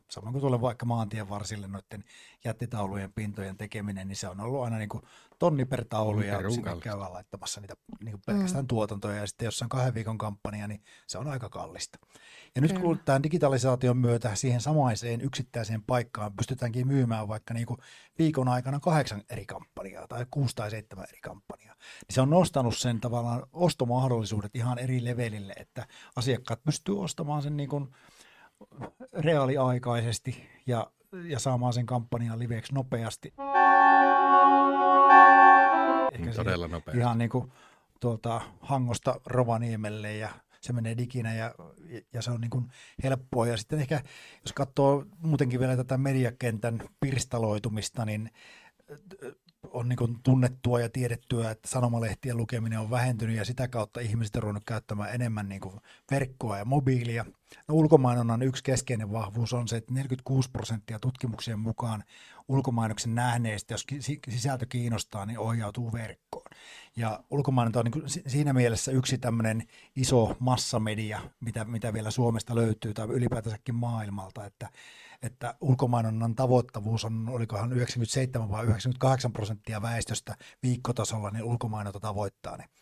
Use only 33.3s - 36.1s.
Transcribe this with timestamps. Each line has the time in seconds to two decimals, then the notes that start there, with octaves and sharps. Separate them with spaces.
33.39 C#4
33.54 F#4 G5 A5
33.70 C#4
33.85 F#4
34.01 C#4
34.17 F#4
34.32 C#4
34.47 F#4
34.63 C#4
34.79 F#4
34.94 C#4
35.09 F#4 G5 A5
35.25 C#4
35.40 F#4
35.56 C#4
35.72 E4
35.86 C4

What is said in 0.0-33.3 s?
Samoin kuin tuolle vaikka maantien varsille noiden jättitaulujen pintojen tekeminen, niin se on ollut aina niin kuin tonni per taulu ja sinne käydään laittamassa niitä niin kuin pelkästään mm. tuotantoja ja sitten jossain kahden viikon kampanja, niin se on aika kallista. Ja nyt kun tämän digitalisaation myötä siihen samaiseen yksittäiseen paikkaan pystytäänkin myymään vaikka niin kuin viikon aikana kahdeksan eri kampanjaa tai kuusi tai seitsemän eri kampanjaa, niin se on nostanut sen tavallaan ostomahdollisuudet ihan eri levelille, että asiakkaat pystyy ostamaan sen niin kuin reaaliaikaisesti ja, ja saamaan sen kampanjan liveksi nopeasti.